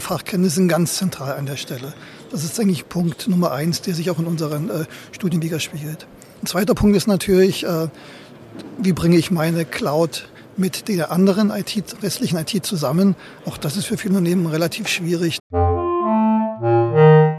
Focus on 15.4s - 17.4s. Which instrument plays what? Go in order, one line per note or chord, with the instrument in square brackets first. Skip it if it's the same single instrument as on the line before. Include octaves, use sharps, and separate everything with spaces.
[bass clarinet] F2
F4
A3
A#2
D#3